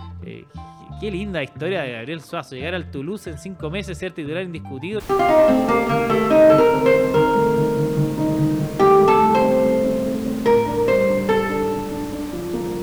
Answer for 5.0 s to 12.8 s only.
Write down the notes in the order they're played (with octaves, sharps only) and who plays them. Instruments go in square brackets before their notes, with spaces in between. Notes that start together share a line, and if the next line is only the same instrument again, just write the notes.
[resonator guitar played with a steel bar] G4
F4
D#4
D4
[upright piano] A3 [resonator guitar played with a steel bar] C4
[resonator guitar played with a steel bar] A#3 [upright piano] G4
[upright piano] D#3 [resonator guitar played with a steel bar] A#3
[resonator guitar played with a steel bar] A3 [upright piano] G4
[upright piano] C4 [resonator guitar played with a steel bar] D#4
[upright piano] D#3 [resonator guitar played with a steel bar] A4
[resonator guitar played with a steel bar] A#4
[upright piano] C4
[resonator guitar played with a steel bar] C5
[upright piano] C4
[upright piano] D#3 [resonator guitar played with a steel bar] A#4
[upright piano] A3
D#3
D#3
D#3
D#4
D#3
D#3
[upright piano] A3 [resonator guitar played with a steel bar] G4
[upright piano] A3
[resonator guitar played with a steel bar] A4
[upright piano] A3
[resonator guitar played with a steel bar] C5
[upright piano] C4
A3
C4
A3
C4
[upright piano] A2 [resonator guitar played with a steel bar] A#4
[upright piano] D4
[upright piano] G3 [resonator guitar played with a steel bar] C5
[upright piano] D4
[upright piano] G4 [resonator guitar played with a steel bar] A4
[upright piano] D4
D4
D4
D4
F3
A#3